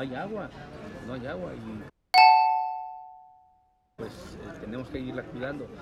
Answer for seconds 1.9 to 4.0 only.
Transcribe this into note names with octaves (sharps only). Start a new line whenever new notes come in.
F#5 A5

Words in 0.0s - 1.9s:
hay agua, no hay agua y